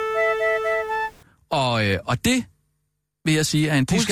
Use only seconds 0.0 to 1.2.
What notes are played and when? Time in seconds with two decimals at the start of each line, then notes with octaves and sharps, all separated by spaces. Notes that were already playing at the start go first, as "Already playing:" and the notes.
Already playing: A4
0.15 E5
0.40 E5
0.64 E5
0.88 A5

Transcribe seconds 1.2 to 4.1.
Og, øh, og det vil jeg sige er en De positiv...